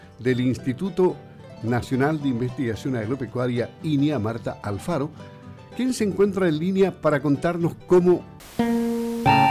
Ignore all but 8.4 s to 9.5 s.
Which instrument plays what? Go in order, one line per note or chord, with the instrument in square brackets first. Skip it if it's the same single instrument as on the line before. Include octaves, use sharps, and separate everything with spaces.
[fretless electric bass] A#3
[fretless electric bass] A2 C#3 [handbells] G5 A5 A#5